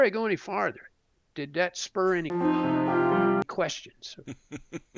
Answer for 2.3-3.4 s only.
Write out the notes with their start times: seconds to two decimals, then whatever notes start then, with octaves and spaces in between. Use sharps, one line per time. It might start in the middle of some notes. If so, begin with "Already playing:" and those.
Already playing: F3
2.41 C4 D#4
2.64 C3
2.88 F4 G4
3.11 G3